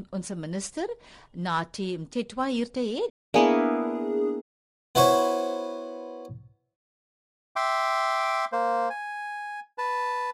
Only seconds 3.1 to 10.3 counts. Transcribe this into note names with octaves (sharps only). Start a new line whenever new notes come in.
A#3 B3 D4 E4 G#4
B3 E4 F#4 C5 C#5
E5 G5 C6 D6
A#3 C5
G#5
B4 A5